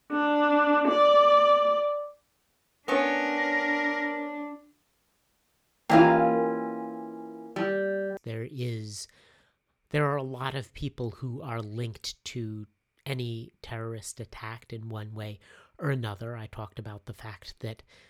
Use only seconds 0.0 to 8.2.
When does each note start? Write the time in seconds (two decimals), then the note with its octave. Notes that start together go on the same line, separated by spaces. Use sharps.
0.12 D4
0.88 D5
2.88 B3 C#4 D4 A#4 C#5
5.89 E3 A#3 C#4 F4 G4 D#5 F5
7.56 G3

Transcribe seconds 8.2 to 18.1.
There is there are a lot of people who are linked to any terrorist attack in one way or another. I talked about the fact that